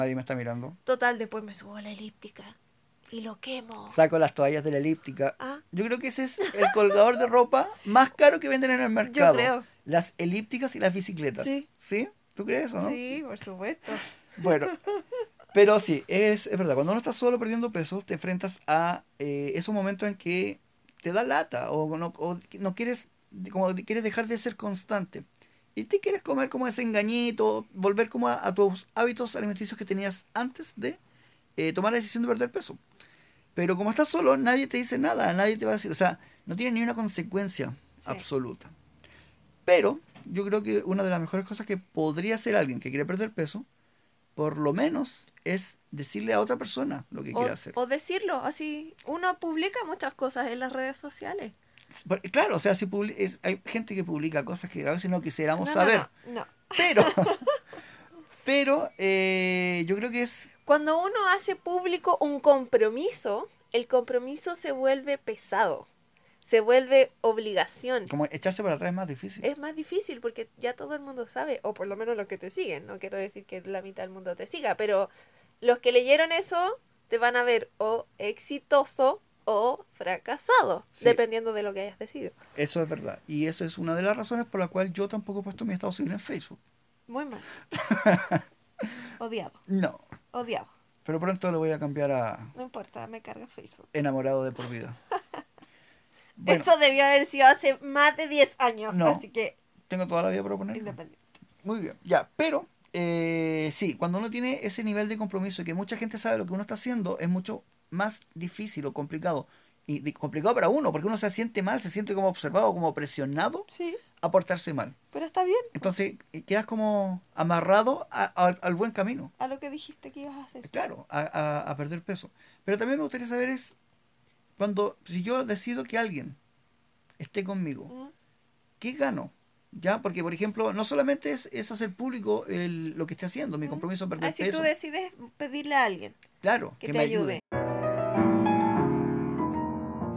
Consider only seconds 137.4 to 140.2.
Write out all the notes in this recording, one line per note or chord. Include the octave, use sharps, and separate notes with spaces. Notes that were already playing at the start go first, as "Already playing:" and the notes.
C2 B2 G3 C#5
D5
D#5
E5
A#1 A2 E3 G3 G5
G#5
A5
D#2 C#3 F3
F1 D#2 D#3 B5
A#5
A#2 F3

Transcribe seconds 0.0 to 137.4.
Nadie me está mirando. Total, después me subo a la elíptica y lo quemo. Saco las toallas de la elíptica. Ah. Yo creo que ese es el colgador de ropa más caro que venden en el mercado. creo. Las elípticas y las bicicletas. Sí. ¿Sí? ¿Tú crees eso, no? Sí, por supuesto. Bueno, pero sí, es, es verdad. Cuando uno está solo perdiendo peso, te enfrentas a eh, esos momentos en que te da lata o no, o no quieres, como quieres dejar de ser constante. Y te quieres comer como ese engañito, volver como a, a tus hábitos alimenticios que tenías antes de eh, tomar la decisión de perder peso. Pero como estás solo, nadie te dice nada, nadie te va a decir, o sea, no tiene ni una consecuencia Sí. absoluta. Pero yo creo que una de las mejores cosas que podría hacer alguien que quiere perder peso, por lo menos, es decirle a otra persona lo que O, quiere hacer. o decirlo, así. Uno publica muchas cosas en las redes sociales. Claro, o sea, si es- hay gente que publica cosas que a veces no quisiéramos no, saber. no, no. Pero, pero eh, yo creo que es Cuando uno hace público un compromiso, el compromiso se vuelve pesado. Se vuelve obligación. como echarse para atrás es más difícil. Es más difícil porque ya todo el mundo sabe, o por lo menos los que te siguen. No quiero decir que la mitad del mundo te siga, pero los que leyeron eso te van a ver o exitoso o fracasado, Sí. dependiendo de lo que hayas decidido. Eso es verdad. Y eso es una de las razones por la cual yo tampoco he puesto mi estado civil en Facebook. Muy mal. odiado, No. odiado. Pero pronto lo voy a cambiar a No importa, me carga Facebook. enamorado de por vida. Bueno, Eso debió haber sido hace más de 10 años, No. así que tengo toda la vida para poner. independiente. Muy bien, ya, pero eh, sí, cuando uno tiene ese nivel de compromiso y que mucha gente sabe lo que uno está haciendo, es mucho más difícil o complicado. Y complicado para uno, porque uno se siente mal, se siente como observado, como presionado Sí, a portarse mal. pero está bien. Entonces eh, quedas como amarrado a- a- al buen camino. A lo que dijiste que ibas a hacer. Claro, a, a- a perder peso. Pero también me gustaría saber es cuando, si yo decido que alguien esté conmigo. ¿qué gano? ¿Ya? Porque, por ejemplo, no solamente es, es hacer público el- lo que esté haciendo, mi compromiso perder Así peso. tú decides pedirle a alguien. Claro, que me ayude, ayude.